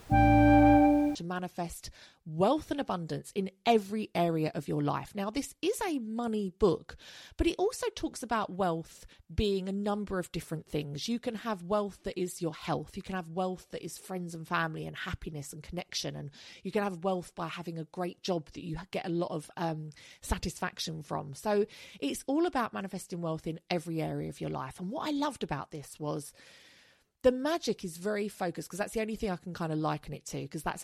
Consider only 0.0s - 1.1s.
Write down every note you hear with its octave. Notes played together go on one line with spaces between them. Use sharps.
A1 D4 G5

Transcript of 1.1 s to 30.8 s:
to manifest wealth and abundance in every area of your life. Now, this is a money book, but it also talks about wealth being a number of different things. You can have wealth that is your health, you can have wealth that is friends and family and happiness and connection, and you can have wealth by having a great job that you get a lot of um, satisfaction from. So, it's all about manifesting wealth in every area of your life. And what I loved about this was the magic is very focused because that's the only thing I can kind of liken it to because that's